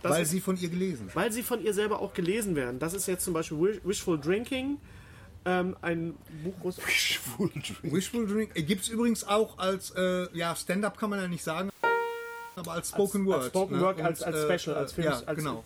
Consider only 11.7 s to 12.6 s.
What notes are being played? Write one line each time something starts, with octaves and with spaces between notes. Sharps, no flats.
A#4